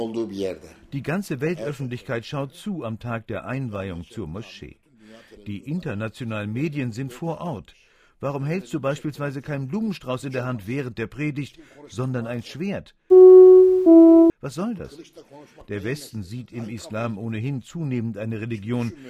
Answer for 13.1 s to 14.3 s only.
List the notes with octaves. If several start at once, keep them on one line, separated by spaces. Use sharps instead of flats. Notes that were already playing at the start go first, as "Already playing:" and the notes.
Already playing: F#4
E4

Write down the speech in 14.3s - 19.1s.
Was soll das? Der Westen sieht im Islam ohnehin zunehmend eine Religion,